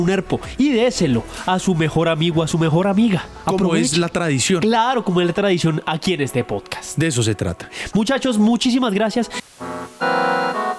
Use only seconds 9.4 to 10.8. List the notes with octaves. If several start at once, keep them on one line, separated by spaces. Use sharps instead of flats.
F2 B2
E3 F#3 A#3 C4 B4 F6
G#3 A3 B3 F#4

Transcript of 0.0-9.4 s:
un herpo y déselo a su mejor amigo, a su mejor amiga. Como es la tradición. Claro, como es la tradición aquí en este podcast. De eso se trata. Muchachos, muchísimas gracias